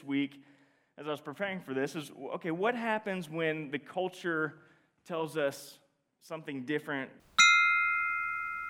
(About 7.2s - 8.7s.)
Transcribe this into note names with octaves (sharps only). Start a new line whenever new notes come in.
E6 F6 C7 D#7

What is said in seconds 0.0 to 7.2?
week as I was preparing for this is okay, what happens when the culture tells us something different